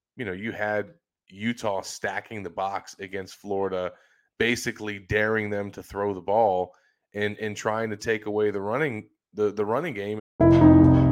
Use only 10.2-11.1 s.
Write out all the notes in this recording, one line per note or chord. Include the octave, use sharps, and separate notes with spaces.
F1 E4
F2 D#4
C2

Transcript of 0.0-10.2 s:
you know, you had Utah stacking the box against Florida, basically daring them to throw the ball and and trying to take away the running the the running game.